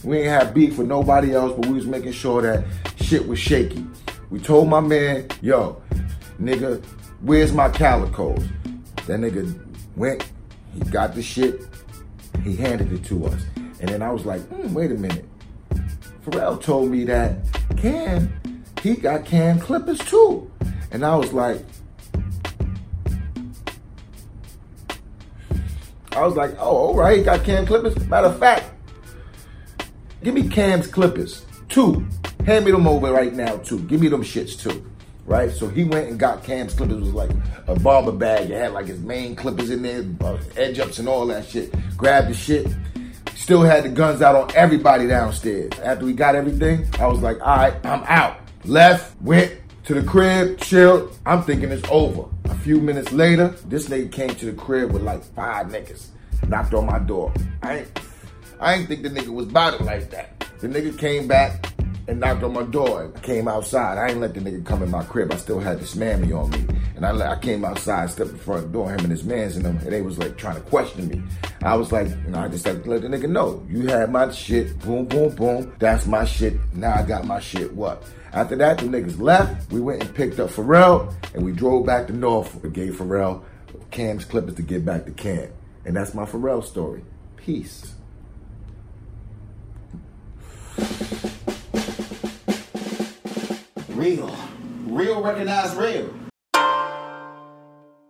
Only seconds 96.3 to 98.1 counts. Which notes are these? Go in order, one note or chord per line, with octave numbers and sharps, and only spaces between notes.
D3 A#4 C5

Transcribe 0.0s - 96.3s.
We ain't have beef with nobody else, but we was making sure that shit was shaky. We told my man, yo, nigga, where's my calicos? That nigga went, he got the shit, he handed it to us. And then I was like, hmm, wait a minute. Pharrell told me that Cam, he got Cam Clippers too. And I was like, I was like, oh, all right, he got Cam Clippers. Matter of fact, give me Cam's Clippers, too. Hand me them over right now, too. Give me them shits, too. Right? So he went and got Cam's Clippers. It was like a barber bag. It had like his main clippers in there, uh, edge ups and all that shit. Grabbed the shit. Still had the guns out on everybody downstairs. After we got everything, I was like, all right, I'm out. Left, went to the crib, chilled. I'm thinking it's over. A few minutes later, this nigga came to the crib with like five niggas. Knocked on my door. I ain't, I ain't think the nigga was about it like that. The nigga came back and knocked on my door. I came outside. I ain't let the nigga come in my crib. I still had this mammy on me. And I, I came outside, stepped in front of the door, him and his mans in them, and they was like trying to question me. I was like, you know, I just to let the nigga know. You had my shit, boom, boom, boom. That's my shit. Now I got my shit. What? After that, the niggas left. We went and picked up Pharrell, and we drove back to Norfolk. We gave Pharrell Cam's Clippers to get back to Cam. And that's my Pharrell story. Peace. Real. Real recognized real.